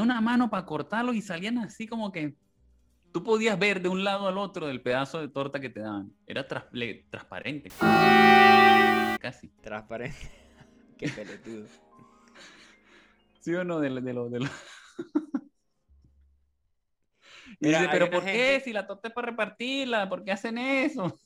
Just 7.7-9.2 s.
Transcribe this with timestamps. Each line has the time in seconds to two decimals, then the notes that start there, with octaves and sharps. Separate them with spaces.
7.81 A1 F#4 G4 F6